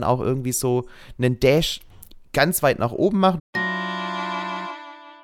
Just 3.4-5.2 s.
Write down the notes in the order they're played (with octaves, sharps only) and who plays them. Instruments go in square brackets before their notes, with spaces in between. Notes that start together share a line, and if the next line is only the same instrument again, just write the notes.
[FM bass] F#3 [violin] D4 E4 [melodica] F4 [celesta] A#6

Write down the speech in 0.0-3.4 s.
auch irgendwie so einen Dash ganz weit nach oben machen